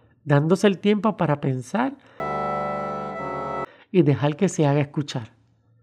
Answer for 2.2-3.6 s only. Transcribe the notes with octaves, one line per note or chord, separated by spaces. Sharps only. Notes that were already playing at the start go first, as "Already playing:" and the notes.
Already playing: D2 D3 G3 E5
D2 C#3 F#3 E5